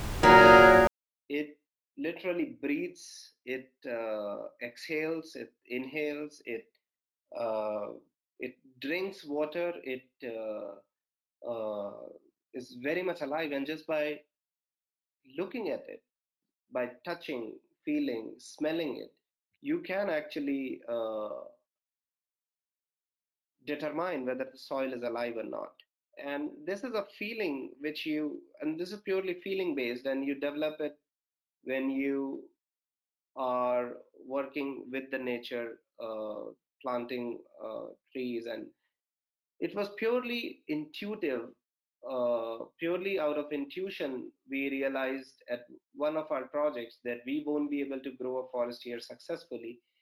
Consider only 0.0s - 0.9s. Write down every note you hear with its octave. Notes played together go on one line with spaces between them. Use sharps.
A#2 F#3 G#4 A#4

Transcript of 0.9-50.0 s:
It literally breathes, it uh, exhales, it inhales, it uh, it drinks water, it uh, uh, is very much alive, and just by looking at it, by touching, feeling, smelling it, you can actually uh, determine whether the soil is alive or not. And this is a feeling which you, and this is purely feeling based, and you develop it when you are working with the nature, uh, planting uh, trees, and it was purely intuitive. Uh, purely out of intuition, we realized at one of our projects that we won't be able to grow a forest here successfully,